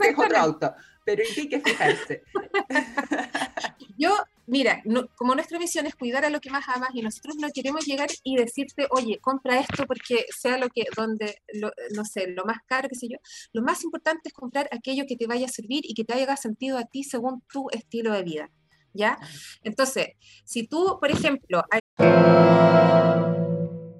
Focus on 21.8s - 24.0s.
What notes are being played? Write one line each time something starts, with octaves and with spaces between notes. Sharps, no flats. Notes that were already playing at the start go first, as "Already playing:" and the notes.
A2 E3 F3 A#3 C4 E4 B4 C#5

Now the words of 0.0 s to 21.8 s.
que es otro auto. Pero hay que fijarse. Yo, mira, como nuestra misión es cuidar a lo que más amas y nosotros no queremos llegar y decirte, oye, compra esto porque sea lo que, donde, no sé, lo más caro, qué sé yo. Lo más importante es comprar aquello que te vaya a servir y que te haga sentido a ti según tu estilo de vida. ¿Ya? Entonces, si tú, por ejemplo,